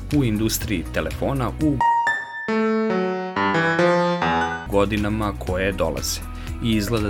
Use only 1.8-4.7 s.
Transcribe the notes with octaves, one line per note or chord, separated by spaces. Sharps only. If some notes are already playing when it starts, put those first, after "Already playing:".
A#5
A6
A3
F#3
G2
E3
F3
E2
F#6